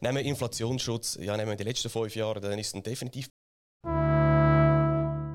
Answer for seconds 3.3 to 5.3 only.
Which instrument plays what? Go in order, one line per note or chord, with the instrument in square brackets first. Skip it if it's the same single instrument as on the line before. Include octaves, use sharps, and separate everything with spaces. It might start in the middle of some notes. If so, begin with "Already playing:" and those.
[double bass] D2 [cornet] E4